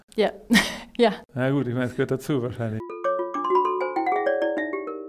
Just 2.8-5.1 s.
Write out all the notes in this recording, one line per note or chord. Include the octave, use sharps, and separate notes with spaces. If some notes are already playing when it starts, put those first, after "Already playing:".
Already playing: F4
A4
C#5 D6
F4
D4 D6
C6
F#4 B5
A4 C6
C5 G#5
E4 G5
F#5
G#4 E5
C#5 D5
E4 D5
D#4 E5
G4
A#4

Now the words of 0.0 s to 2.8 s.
Ja. ja. Na gut, ich meine, es gehört dazu wahrscheinlich.